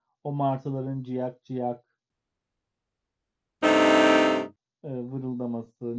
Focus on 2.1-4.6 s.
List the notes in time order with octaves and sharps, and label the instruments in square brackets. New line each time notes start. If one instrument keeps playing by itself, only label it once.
[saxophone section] G2 C3 A3 C4 D#4